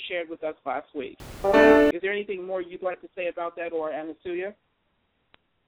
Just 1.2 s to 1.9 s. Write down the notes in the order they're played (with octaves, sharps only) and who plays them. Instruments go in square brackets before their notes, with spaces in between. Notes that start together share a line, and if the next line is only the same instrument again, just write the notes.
[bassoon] G3
[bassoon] A3 [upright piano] D4
[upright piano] A4